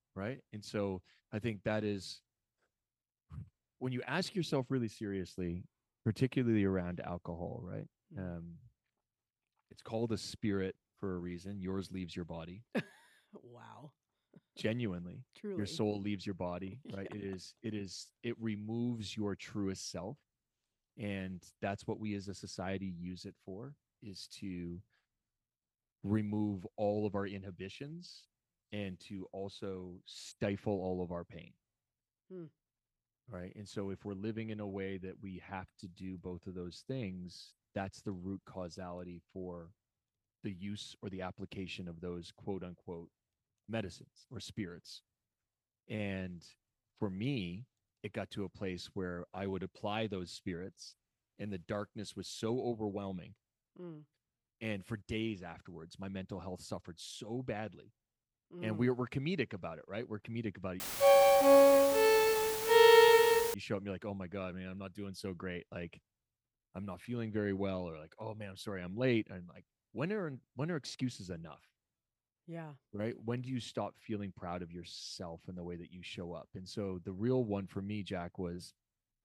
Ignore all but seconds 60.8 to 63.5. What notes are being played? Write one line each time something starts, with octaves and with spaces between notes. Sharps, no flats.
C#5 G5
C#4
A4
A4 A#4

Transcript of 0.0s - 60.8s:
Right. And so I think that is when you ask yourself really seriously, particularly around alcohol, right? Mm. Um, it's called a spirit for a reason. Yours leaves your body. Wow. Genuinely, Truly. your soul leaves your body, right? It is, it is, it removes your truest self. And that's what we as a society use it for is to remove all of our inhibitions and to also stifle all of our pain. Hmm. Right. And so if we're living in a way that we have to do both of those things, that's the root causality for the use or the application of those quote unquote medicines or spirits. And for me, it got to a place where I would apply those spirits and the darkness was so overwhelming. Mm, And for days afterwards, my mental health suffered so badly. mm. And we're, we're comedic about it, right? We're comedic about it.